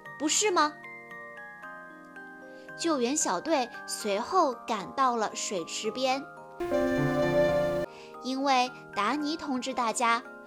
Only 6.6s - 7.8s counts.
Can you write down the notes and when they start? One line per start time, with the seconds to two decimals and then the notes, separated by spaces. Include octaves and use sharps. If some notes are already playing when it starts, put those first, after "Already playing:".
Already playing: F4
6.71 C4 D5
6.97 D3
7.23 F3
7.48 F4